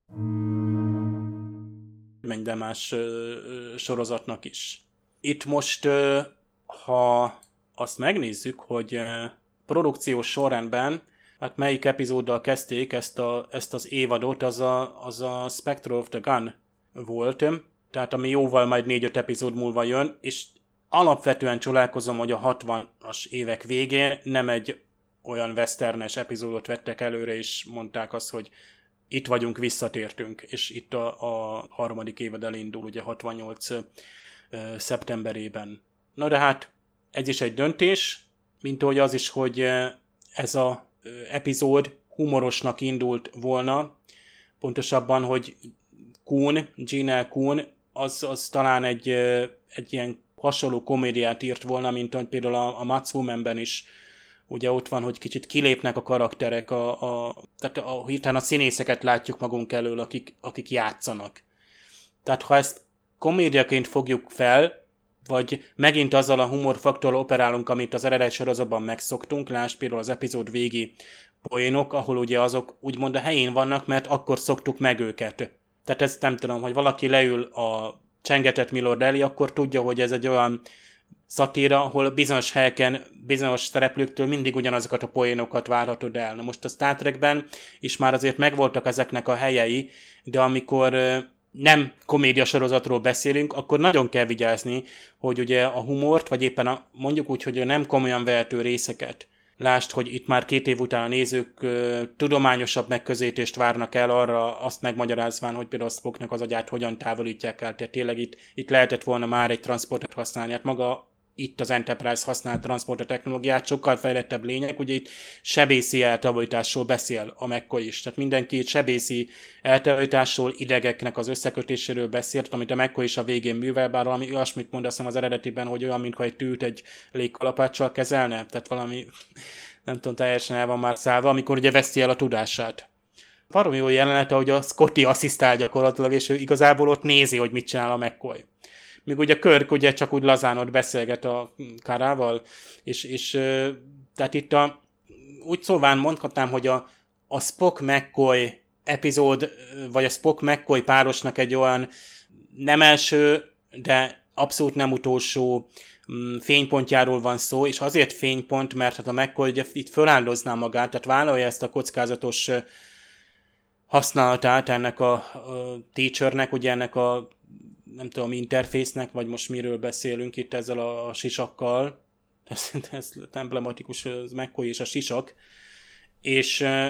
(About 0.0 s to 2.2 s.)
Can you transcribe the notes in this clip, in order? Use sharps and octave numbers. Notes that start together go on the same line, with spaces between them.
A2 D#4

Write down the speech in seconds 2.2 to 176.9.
minden más sorozatnak is. Itt most, ha azt megnézzük, hogy produkciós sorrendben, hát melyik epizóddal kezdték ezt, a, ezt az évadot, az a, az a Spectre of the Gun volt, tehát ami jóval majd 4-5 epizód múlva jön, és alapvetően csodálkozom, hogy a 60-as évek végén nem egy olyan westernes epizódot vettek előre, és mondták azt, hogy itt vagyunk, visszatértünk, és itt a, a harmadik évad elindul, ugye 68 uh, szeptemberében. Na de hát ez is egy döntés, mint ahogy az is, hogy ez a epizód humorosnak indult volna, pontosabban, hogy Kuhn, Gina Kuhn az, az talán egy, egy ilyen hasonló komédiát írt volna, mint például a, a Mats Woman-ben is ugye ott van, hogy kicsit kilépnek a karakterek, a, a, tehát a, hirtelen a színészeket látjuk magunk elől, akik, akik játszanak. Tehát ha ezt komédiaként fogjuk fel, vagy megint azzal a humorfaktorral operálunk, amit az eredet sorozatban megszoktunk, lásd például az epizód végi poénok, ahol ugye azok úgymond a helyén vannak, mert akkor szoktuk meg őket. Tehát ezt nem tudom, hogy valaki leül a csengetett Milord elé, akkor tudja, hogy ez egy olyan szatíra, ahol bizonyos helyeken, bizonyos szereplőktől mindig ugyanazokat a poénokat várhatod el. Na most a Star Trekben is már azért megvoltak ezeknek a helyei, de amikor nem komédia sorozatról beszélünk, akkor nagyon kell vigyázni, hogy ugye a humort, vagy éppen a, mondjuk úgy, hogy a nem komolyan vehető részeket, Lásd, hogy itt már két év után a nézők ö, tudományosabb megközelítést várnak el arra, azt megmagyarázván, hogy például a Spocknak az agyát hogyan távolítják el. Tehát tényleg itt, itt lehetett volna már egy transportot használni. Hát maga itt az Enterprise használ transporter technológiát, sokkal fejlettebb lények, ugye itt sebészi eltávolításról beszél a McCoy is, tehát mindenki itt sebészi eltávolításról, idegeknek az összekötéséről beszélt, amit a McCoy is a végén művel, bár valami olyasmit mond azt az eredetiben, hogy olyan, mintha egy tűt egy légkalapáccsal kezelne, tehát valami, nem tudom, teljesen el van már szállva, amikor ugye veszi el a tudását. Barom jó jelenete, hogy a Scotty asszisztál gyakorlatilag, és ő igazából ott nézi, hogy mit csinál a McCoy míg ugye Körk ugye csak úgy lazán ott beszélget a Kárával, és, és tehát itt a, úgy szóván mondhatnám, hogy a, a Spock McCoy epizód, vagy a Spock McCoy párosnak egy olyan nem első, de abszolút nem utolsó mm, fénypontjáról van szó, és azért fénypont, mert hát a McCoy ugye itt föláldozná magát, tehát vállalja ezt a kockázatos használatát ennek a, a teachernek, ugye ennek a nem tudom, interfésznek, vagy most miről beszélünk itt ezzel a, sisakkal, ez, ez emblematikus, az McCoy és a sisak, és